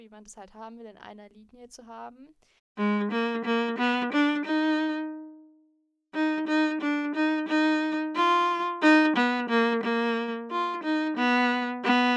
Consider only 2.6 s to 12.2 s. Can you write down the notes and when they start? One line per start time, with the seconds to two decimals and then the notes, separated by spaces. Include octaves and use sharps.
2.78 G#3
3.12 A#3
3.45 A#3
3.79 B3
4.13 D4
4.45 D#4
6.14 D#4
6.48 D#4
6.81 D4
7.15 D#4
7.48 D#4
8.15 F4
8.82 D#4
9.16 B3
9.49 A#3
9.83 A#3
10.51 F4
10.84 D#4
11.17 B3
11.84 B3